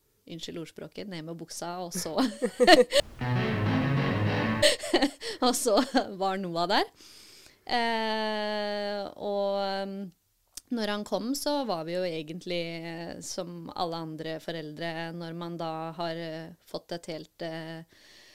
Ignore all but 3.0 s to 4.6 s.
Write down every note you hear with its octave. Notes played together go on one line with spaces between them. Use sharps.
B2
F#3 A3
G#2
E3 A3 C4
C#3
F#3 A#3 C#4
G#2
E3 G#3 B3 D4
A2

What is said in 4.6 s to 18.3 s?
Og så var Noah der. Eh, og um, når han kom, så var vi jo egentlig eh, som alle andre foreldre når man da har eh, fått et helt eh,